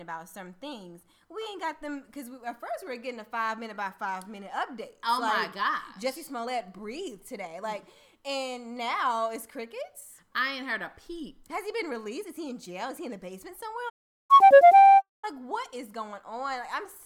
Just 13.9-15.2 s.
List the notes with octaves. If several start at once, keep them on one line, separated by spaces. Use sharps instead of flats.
C#6
G5
C#5
F5
G5